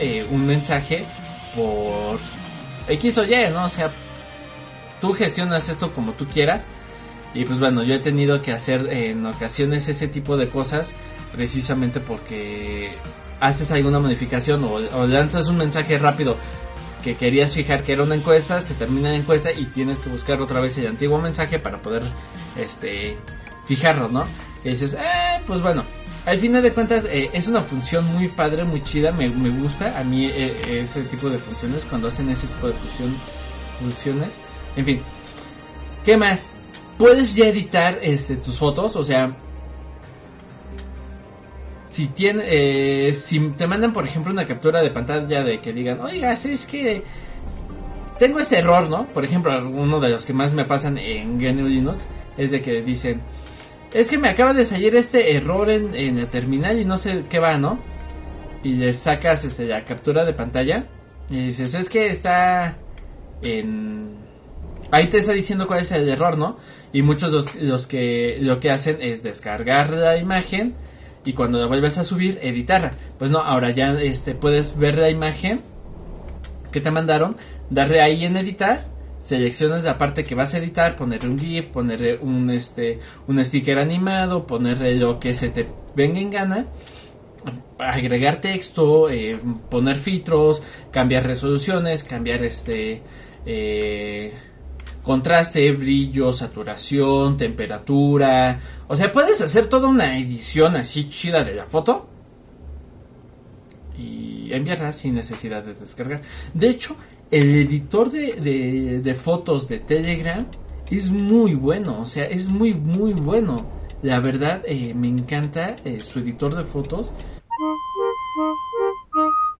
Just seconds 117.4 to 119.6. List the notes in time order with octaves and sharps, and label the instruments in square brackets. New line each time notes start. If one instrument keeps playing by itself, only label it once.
[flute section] A#5
D#4 C6
G4 A#4
D#4
G4 A#4
D#4 D#6